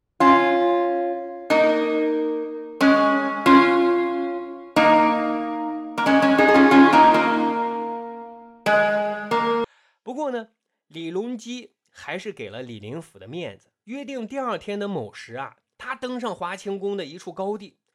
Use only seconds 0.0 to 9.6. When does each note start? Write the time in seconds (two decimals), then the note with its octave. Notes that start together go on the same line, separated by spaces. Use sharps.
0.20 C#4 F4
1.50 A#3 D#4
2.81 G#3 C#4
3.46 C#4 F4
4.76 A#3 D#4
5.98 A#3
6.06 G#3 C#4
6.22 G#3 C#4
6.38 D#4 G#4
6.48 G#4
6.54 C#4 F4
6.71 C#4 F4
6.93 A#3 D#4
7.14 A#3
8.66 G#3
9.31 A#3